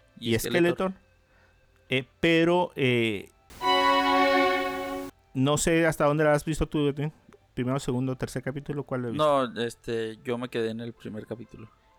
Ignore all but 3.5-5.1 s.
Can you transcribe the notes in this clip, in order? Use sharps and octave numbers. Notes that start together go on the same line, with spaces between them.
C#4 F#4 B5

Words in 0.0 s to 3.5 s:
y Skeletor. Eh, pero eh,